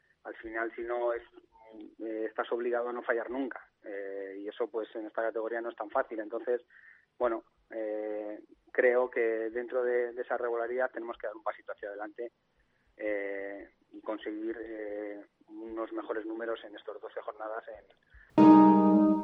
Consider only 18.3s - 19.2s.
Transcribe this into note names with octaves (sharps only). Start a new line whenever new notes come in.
G3 G#3 D#4 A#4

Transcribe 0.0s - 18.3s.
al final si no es eh, estás obligado a no fallar nunca. Eh, y eso pues en esta categoría no es tan fácil. Entonces bueno creo que dentro de, esa regularidad tenemos que dar un pasito hacia adelante y conseguir unos mejores números en estos 12 jornadas